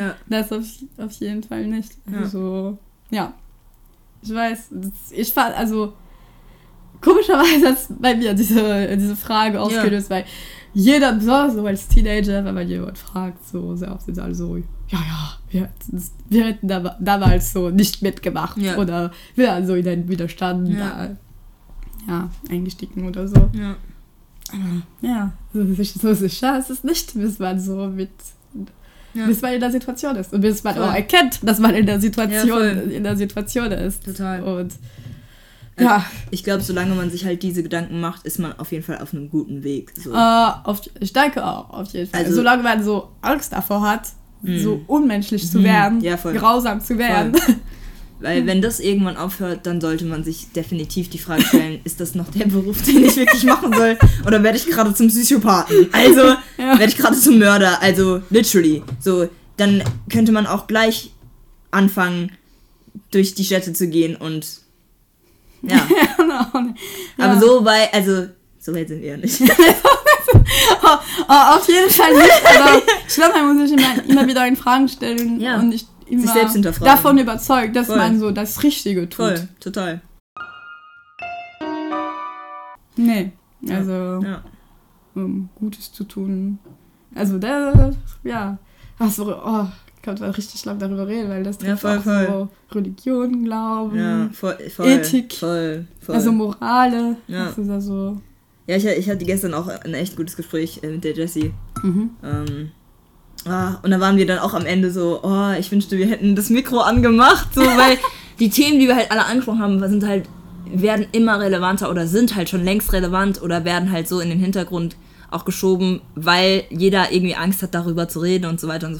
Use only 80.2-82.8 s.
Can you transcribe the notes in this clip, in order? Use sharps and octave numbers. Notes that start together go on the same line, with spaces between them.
D#6 F6
F5 E7
D#4 F#4 E5
D5 F#5 B5 D6 D#6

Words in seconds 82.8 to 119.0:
Nee, Ja. also Ja. um Gutes zu tun. Also da, ja, also, oh, ich kann da richtig lang darüber reden, weil das Ja, trifft voll, auch voll. so Religion, Glauben, Ja, voll, voll. Ethik. Voll, voll. also Morale. Ja. Das ist also, ja, ich, ich hatte gestern auch ein echt gutes Gespräch äh, mit der Jessie. mhm. Ähm, ah, und da waren wir dann auch am Ende so, oh, ich wünschte, wir hätten das Mikro angemacht, so, weil die Themen, die wir halt alle angesprochen haben, sind halt, werden immer relevanter oder sind halt schon längst relevant oder werden halt so in den Hintergrund auch geschoben, weil jeder irgendwie Angst hat, darüber zu reden und so weiter und so